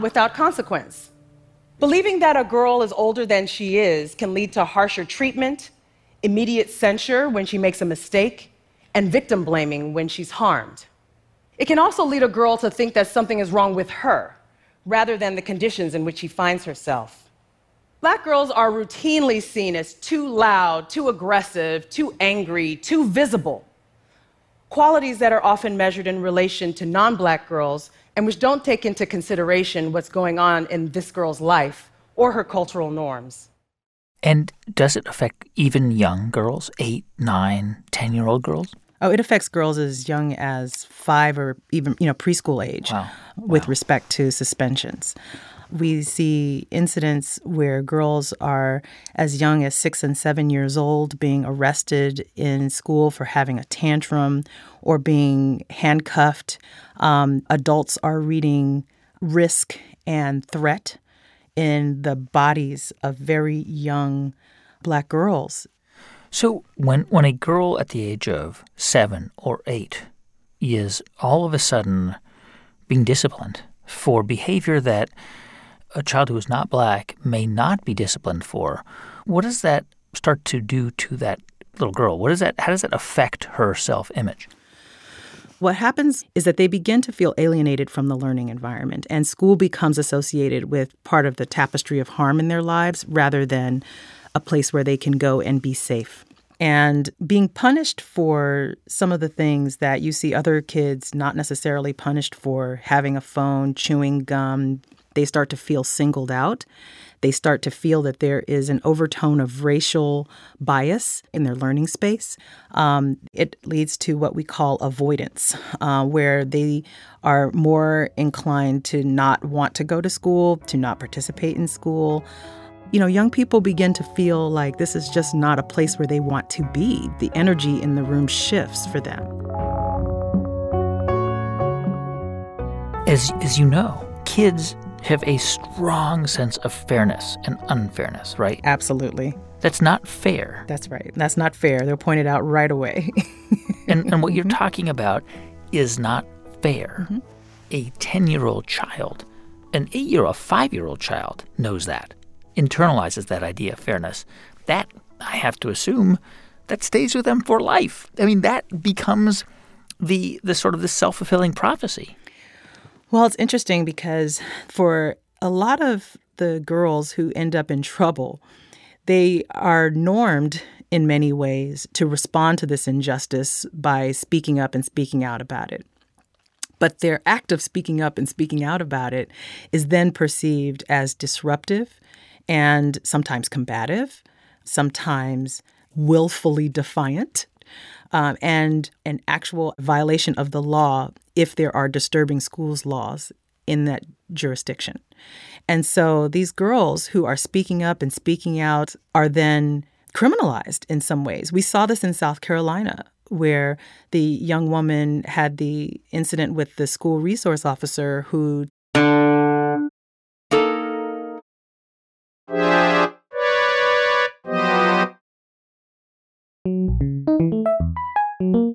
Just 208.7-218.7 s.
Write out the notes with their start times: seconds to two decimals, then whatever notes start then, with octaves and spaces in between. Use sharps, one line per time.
208.95 D3
210.51 A#3 D#4 A4 A#4
212.50 F3 D4 G4 G#4 C5 E5
213.33 B4 C#5 D5
214.46 F3 F#3 B3 G4 C5 D#5
216.66 F#3
216.88 A#1
217.01 C#3
217.27 D#4
217.40 E3
217.52 A3
217.66 E5
217.80 E2
217.96 B5
218.16 G#5
218.40 F#3
218.54 A#3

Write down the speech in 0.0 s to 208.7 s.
without consequence. Believing that a girl is older than she is can lead to harsher treatment, immediate censure when she makes a mistake, and victim blaming when she's harmed. It can also lead a girl to think that something is wrong with her rather than the conditions in which she finds herself. Black girls are routinely seen as too loud, too aggressive, too angry, too visible. Qualities that are often measured in relation to non black girls and which don't take into consideration what's going on in this girl's life or her cultural norms. And does it affect even young girls, eight, nine, ten year old girls? Oh, it affects girls as young as five or even, you know, preschool age wow. with wow. respect to suspensions. We see incidents where girls are as young as six and seven years old being arrested in school for having a tantrum or being handcuffed. Um, adults are reading risk and threat in the bodies of very young black girls. So when when a girl at the age of seven or eight is all of a sudden being disciplined for behavior that a child who is not black may not be disciplined for, what does that start to do to that little girl? What does that how does that affect her self image? What happens is that they begin to feel alienated from the learning environment, and school becomes associated with part of the tapestry of harm in their lives rather than a place where they can go and be safe. And being punished for some of the things that you see other kids not necessarily punished for having a phone, chewing gum, they start to feel singled out. They start to feel that there is an overtone of racial bias in their learning space. Um, it leads to what we call avoidance, uh, where they are more inclined to not want to go to school, to not participate in school you know, young people begin to feel like this is just not a place where they want to be. The energy in the room shifts for them. As, as you know, kids have a strong sense of fairness and unfairness, right? Absolutely. That's not fair. That's right. That's not fair. They're pointed out right away. and, and what you're talking about is not fair. Mm-hmm. A 10 year old child, an 8 year old, 5 year old child knows that internalizes that idea of fairness, that, I have to assume, that stays with them for life. I mean, that becomes the, the sort of the self fulfilling prophecy. Well, it's interesting because for a lot of the girls who end up in trouble, they are normed in many ways to respond to this injustice by speaking up and speaking out about it. But their act of speaking up and speaking out about it is then perceived as disruptive and sometimes combative, sometimes willfully defiant, um, and an actual violation of the law if there are disturbing schools laws in that jurisdiction. And so these girls who are speaking up and speaking out are then criminalized in some ways. We saw this in South Carolina where the young woman had the incident with the school resource officer who